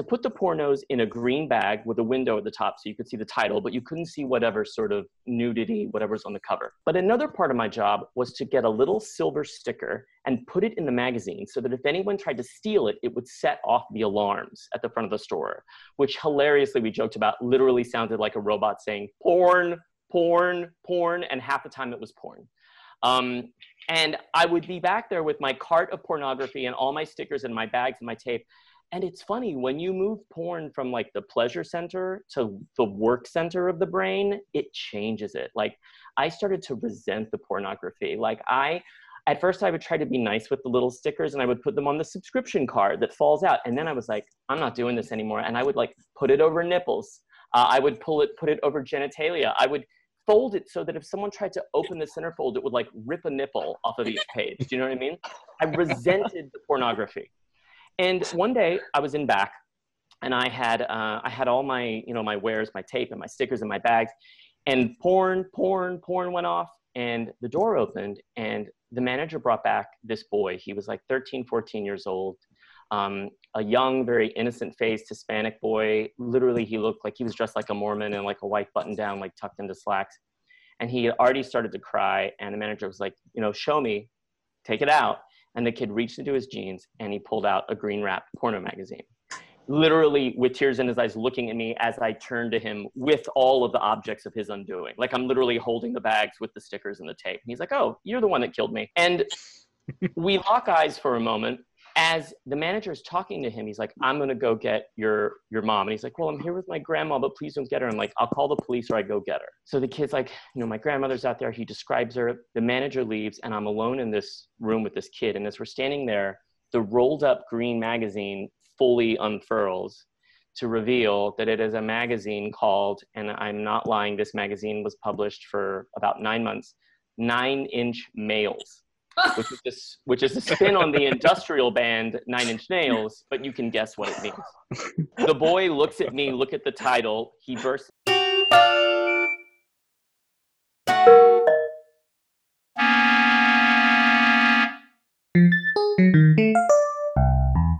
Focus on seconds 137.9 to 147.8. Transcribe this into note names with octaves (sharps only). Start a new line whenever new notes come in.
F#4 G4 F7
D4 F4 A4 D5 F5
D7
A3 F#4 F#5
A#4
D#5
A#3 B3 C#4
F3
A6
G#4
F#3
D#3
A3
F5
D5
C2
E2